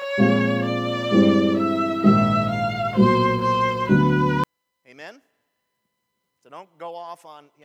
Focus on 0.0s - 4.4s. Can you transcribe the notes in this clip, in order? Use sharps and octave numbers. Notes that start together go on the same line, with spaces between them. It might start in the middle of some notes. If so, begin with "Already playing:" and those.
Already playing: C#5
A#2 F3 G#3 C4 F4
D5
G2 E3 G#3 C4
E5
A#1 G#2 D#3 E5
F5
B1 A#2 F#3 A#3 C5
C5
D2 D3 F#3 B3 B4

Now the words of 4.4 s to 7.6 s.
Amen? So don't go off on, you